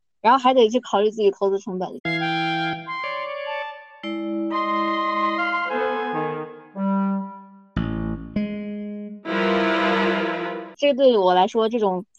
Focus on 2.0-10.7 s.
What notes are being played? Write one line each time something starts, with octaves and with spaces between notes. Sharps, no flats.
E3 F5 G#6 C7
G5
C6
C#5 D5
A5
G#3 E4 D5
D#5 C6
F5
B3 A4 C5 G#5
D#3
G3
A1
G#3
F3 G3 E4 F4 A#4 B4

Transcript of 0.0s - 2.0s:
然后还得去考虑自己投资成本。